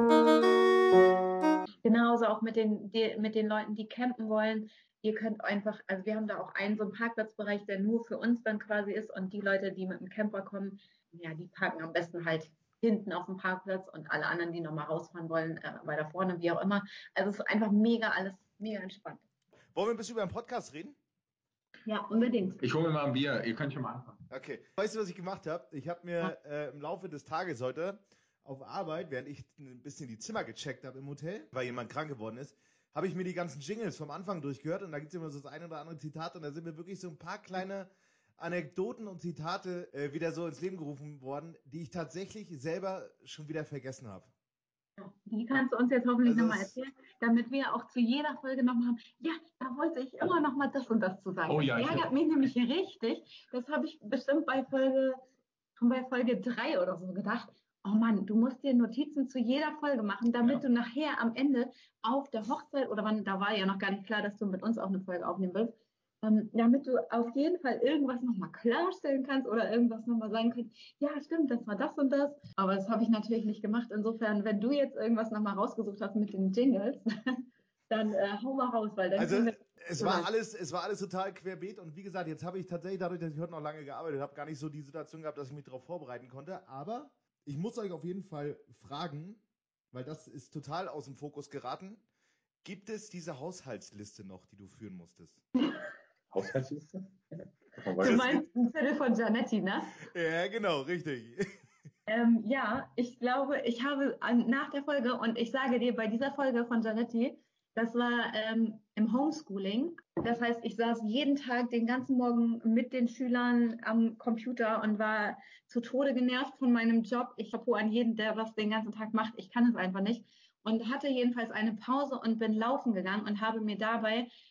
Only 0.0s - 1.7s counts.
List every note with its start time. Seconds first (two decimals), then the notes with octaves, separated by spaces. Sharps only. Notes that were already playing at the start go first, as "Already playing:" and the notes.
Already playing: A#3
0.09 D#4
0.26 D#4
0.43 F#4
0.92 F#3
1.42 D#4